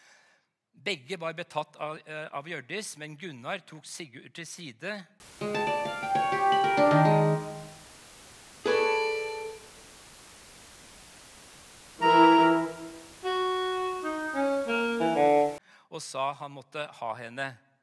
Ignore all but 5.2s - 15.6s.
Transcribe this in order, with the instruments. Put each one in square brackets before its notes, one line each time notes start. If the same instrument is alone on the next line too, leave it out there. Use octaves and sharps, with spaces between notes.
[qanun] G#3
A5
D5
F5
G5
C#5
G4
B5
A#4
D4
D#3
G#3
[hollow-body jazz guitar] G#4 B4 C#5 [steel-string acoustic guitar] A4 [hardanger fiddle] D5
[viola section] E3 E4 A#4 [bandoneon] A#5
[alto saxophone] F#4
D#4
C#4
A#3
E3
D3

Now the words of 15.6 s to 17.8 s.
og sa han måtte ha henne.